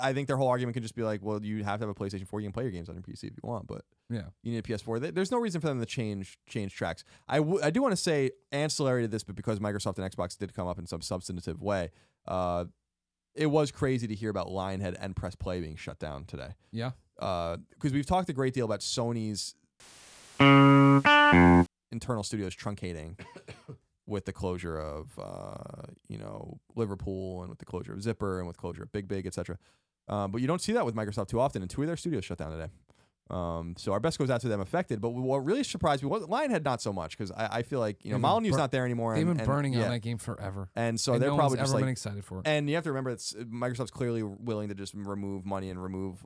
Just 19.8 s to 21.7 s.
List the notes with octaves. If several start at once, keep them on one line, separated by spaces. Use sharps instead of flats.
C#3
D4
F2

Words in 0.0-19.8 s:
I think their whole argument could just be like, well, you have to have a PlayStation 4. You can play your games on your PC if you want, but yeah, you need a PS4. There's no reason for them to change change tracks. I, w- I do want to say ancillary to this, but because Microsoft and Xbox did come up in some substantive way, uh, it was crazy to hear about Lionhead and Press Play being shut down today. yeah, Because we've talked a great deal about Sony's